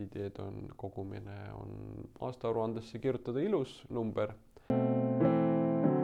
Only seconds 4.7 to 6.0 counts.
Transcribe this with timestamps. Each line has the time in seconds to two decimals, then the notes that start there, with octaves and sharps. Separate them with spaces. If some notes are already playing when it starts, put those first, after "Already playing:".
Already playing: B2 A3 C4
5.20 E3 A3 C4
5.83 D3 F#3 C4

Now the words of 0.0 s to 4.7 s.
ideed on, kogumine on aastaaruandesse kirjutada ilus number,